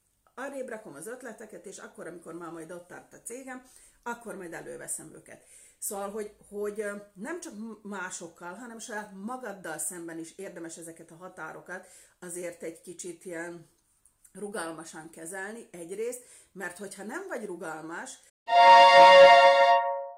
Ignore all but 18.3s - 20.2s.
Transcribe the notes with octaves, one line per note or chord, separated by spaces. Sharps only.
C#5 F5 A#5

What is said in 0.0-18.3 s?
arrébb rakom az ötleteket, és akkor, amikor már majd ott tart a cégem, akkor majd előveszem őket. Szóval, hogy, hogy nem csak másokkal, hanem saját magaddal szemben is érdemes ezeket a határokat azért egy kicsit ilyen rugalmasan kezelni egyrészt, mert hogyha nem vagy rugalmas,